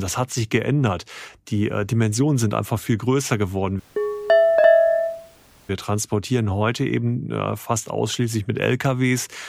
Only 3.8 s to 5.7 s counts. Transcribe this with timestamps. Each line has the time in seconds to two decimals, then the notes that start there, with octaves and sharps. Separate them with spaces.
3.96 G#4
4.30 E5
4.58 D#5
4.64 E5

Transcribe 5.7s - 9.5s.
Wir transportieren heute eben äh, fast ausschließlich mit LKWs.